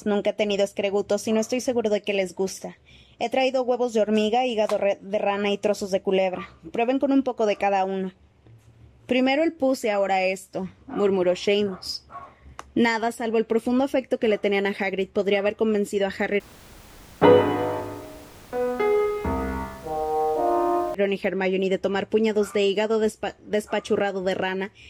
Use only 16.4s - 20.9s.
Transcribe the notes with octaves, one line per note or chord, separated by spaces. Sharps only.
G#1 D4 G#4 B4 A#5
B3
G#4
C2
D#3
D4 D#4 F4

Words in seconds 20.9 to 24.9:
Ron y Hermione de tomar puñados de hígado despachurrado de rana